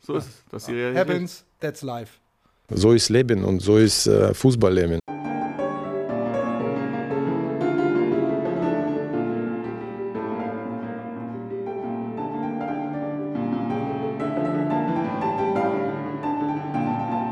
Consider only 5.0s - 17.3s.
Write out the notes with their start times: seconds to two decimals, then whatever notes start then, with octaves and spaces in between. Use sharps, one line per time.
5.08 D3 G5
5.24 A#3 G5
5.41 D3 G5
5.59 G3 C#5
5.75 G3
5.84 E5
5.92 G3
6.09 A#2 D5
6.26 A#3
6.34 C#5
6.43 A#2
6.59 C#3 A#4
6.76 A#3
6.93 A#3
7.10 C#3 A4
7.27 E3
7.44 A3
7.61 D3 F4
7.78 G3 F4
7.95 A#3 F4
8.11 C#3 E4
8.29 A3
8.45 F3
8.56 E4
8.62 A3 D4
8.79 D3
8.87 D4
8.96 A3
9.13 A#2 F4
9.30 A#3
9.47 A#2
9.63 G3 G4
9.81 G3
9.98 G3
10.15 A2 A4
10.32 A#3
10.40 F5
10.48 A2
10.65 A#2
10.82 A#3
10.99 A#3
11.16 A#2
11.33 G3
11.50 G3
11.66 A3 G5
11.83 A#2
12.01 A3
12.17 D3 A5
12.34 A#3
12.43 G5
12.51 A#3
12.61 F5
12.68 D3 G5
12.85 D3
12.93 D5
13.02 D3
13.18 G3
13.35 A#2
13.52 A#2
13.69 C#3 G5
13.87 A3
14.03 A3
14.20 D3 E5
14.37 F3
14.45 E5
14.54 D3
14.70 A#3 A5
14.88 E3
14.96 G5
15.04 A2
15.21 G3 A5
15.38 G3 G5
15.55 A2 F5
15.72 D3
15.89 D3
16.05 D3
16.23 D3 A5
16.40 D3
16.48 G5
16.57 D3
16.74 A#2 G5
16.86 A#2 A5
16.99 G5
17.08 A#2 A5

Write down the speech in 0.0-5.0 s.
So ist es. Das ist die. Happens, that's life. So ist Leben und so ist äh, Fußballleben.